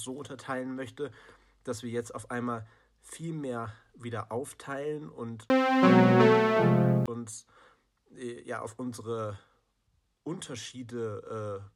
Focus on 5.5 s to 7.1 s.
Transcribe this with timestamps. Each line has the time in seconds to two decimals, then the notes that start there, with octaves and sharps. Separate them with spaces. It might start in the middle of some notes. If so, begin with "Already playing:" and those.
Already playing: C4
5.82 B2 F#3 G#3 B3
6.19 A3
6.57 C3 F3 G#3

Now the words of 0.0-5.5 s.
es so unterteilen möchte, dass wir jetzt auf einmal viel mehr wieder aufteilen und